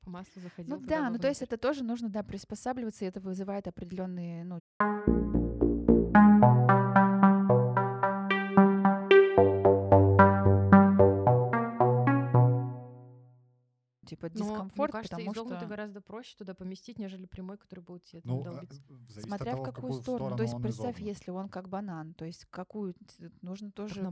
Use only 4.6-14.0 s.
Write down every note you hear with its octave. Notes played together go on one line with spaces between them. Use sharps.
G#3
A#1
A#1
A#1
A#1
G#3
B2
G3
G3
G3
B2
G3
G3
G4
G3
G3
G4
G2
G2
G2
G3
G2
G3
G2
B2
A#3
B2
C#4
B2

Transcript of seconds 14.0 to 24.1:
типа, Но, дискомфорт, мне кажется, потому изогнутый что... гораздо проще туда поместить, нежели прямой, который будет тебе Ну, долбить. зависит Смотря от того, в какую сторону. То есть он представь, изогнут. если он как банан, то есть какую нужно Так, тоже...